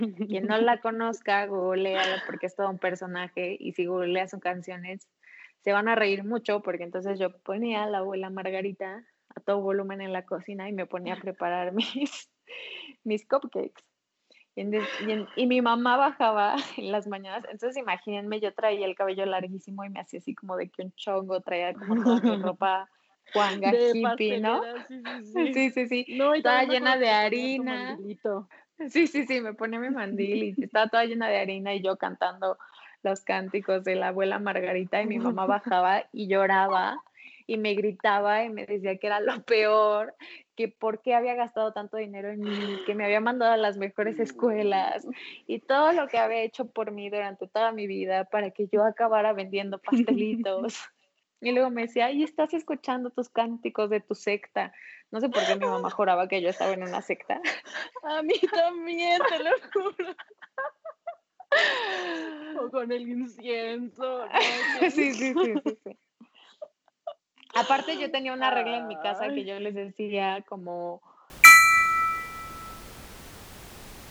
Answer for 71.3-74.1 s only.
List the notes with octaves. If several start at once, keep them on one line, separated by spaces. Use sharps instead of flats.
E6 B6 D7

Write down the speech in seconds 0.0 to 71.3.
Quien no la conozca, googleala porque es todo un personaje y si googleas sus canciones se van a reír mucho porque entonces yo ponía a la abuela Margarita a todo volumen en la cocina y me ponía a preparar mis, mis cupcakes. Y, mi mamá bajaba en las mañanas, entonces imagínense, yo traía el cabello larguísimo y me hacía así como de que un chongo, traía como toda mi ropa Juanga hippie, ¿no? Sí, sí, sí. estaba llena de harina. Sí, sí, sí, me ponía mi mandil y estaba toda llena de harina y yo cantando los cánticos de la abuela Margarita y mi mamá bajaba y lloraba y me gritaba y me decía que era lo peor, que por qué había gastado tanto dinero en mí, que me había mandado a las mejores escuelas y todo lo que había hecho por mí durante toda mi vida para que yo acabara vendiendo pastelitos. Y luego me decía, y estás escuchando tus cánticos de tu secta. No sé por qué mi mamá juraba que yo estaba en una secta. A mí también, te lo juro. O con el incienso. Sí, sí, sí, sí, Aparte yo tenía una regla en mi casa que yo les decía como